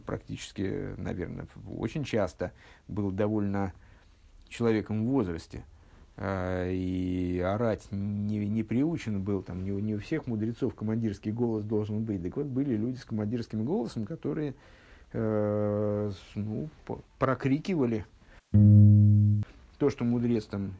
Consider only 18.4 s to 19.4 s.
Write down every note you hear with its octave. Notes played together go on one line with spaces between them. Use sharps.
G#2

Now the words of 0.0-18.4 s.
практически, наверное, очень часто был довольно человеком в возрасте– и орать не, не приучен был, там, не, не у всех мудрецов командирский голос должен быть. Так вот, были люди с командирским голосом, которые э, ну, прокрикивали